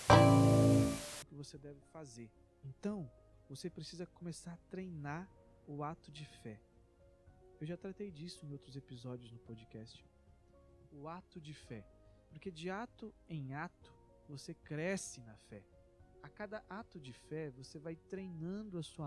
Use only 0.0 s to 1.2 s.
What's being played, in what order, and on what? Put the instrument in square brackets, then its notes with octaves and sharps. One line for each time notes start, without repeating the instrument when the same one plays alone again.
[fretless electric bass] E1 A2 C#3 [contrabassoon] A1 [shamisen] C4 D4 E4 [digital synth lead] D5